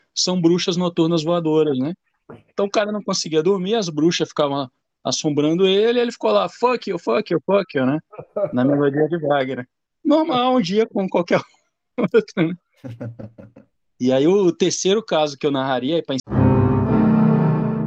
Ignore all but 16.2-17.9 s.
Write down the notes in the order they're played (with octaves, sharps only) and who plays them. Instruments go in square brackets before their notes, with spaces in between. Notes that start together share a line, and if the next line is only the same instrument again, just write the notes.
[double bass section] G1 C2 G#2 C3
B1 C3 D#3 A3